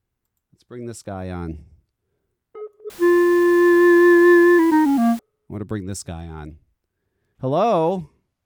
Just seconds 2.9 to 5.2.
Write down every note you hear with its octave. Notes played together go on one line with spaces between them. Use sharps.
F4
E4
D#4
C#4
A#3